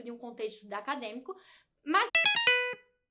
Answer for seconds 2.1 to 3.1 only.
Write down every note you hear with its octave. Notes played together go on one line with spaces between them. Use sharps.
E5
G#5
A#5
B4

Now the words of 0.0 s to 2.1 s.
de um contexto acadêmico, mas